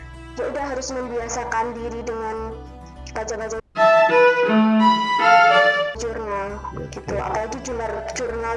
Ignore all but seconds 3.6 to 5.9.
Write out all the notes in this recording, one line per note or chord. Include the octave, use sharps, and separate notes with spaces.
E5 A5
B4
A3
B5
A4 F5
D5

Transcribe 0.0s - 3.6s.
ya udah harus membiasakan diri dengan baca-baca